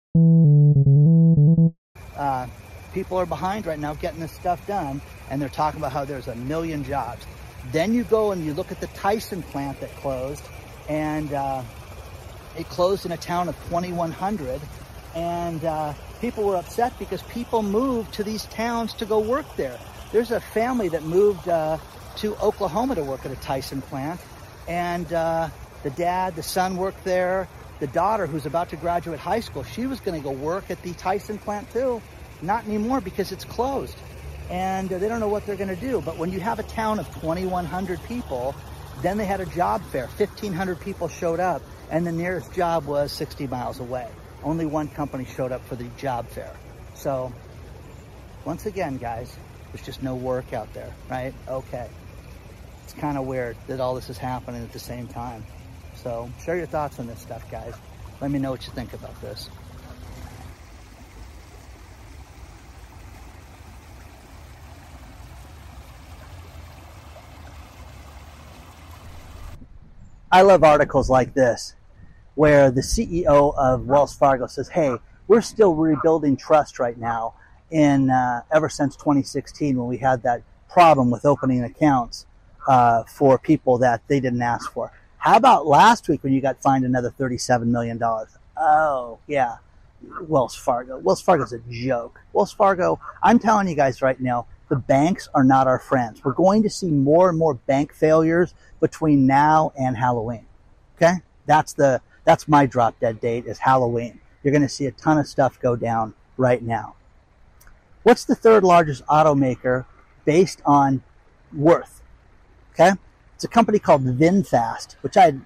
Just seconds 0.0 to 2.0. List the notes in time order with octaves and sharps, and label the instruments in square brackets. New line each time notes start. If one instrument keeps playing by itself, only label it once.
[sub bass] E3
D3
C#3
C#3
D3
E3
D3
E3
E3